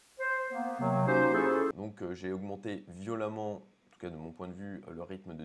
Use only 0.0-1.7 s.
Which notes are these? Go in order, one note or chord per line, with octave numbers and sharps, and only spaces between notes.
C5
A#3 B3
C3 D#3 F#3
A#3 C#4 D#4 F#4 G4 C5
C#4 E4 F4 G#4 A4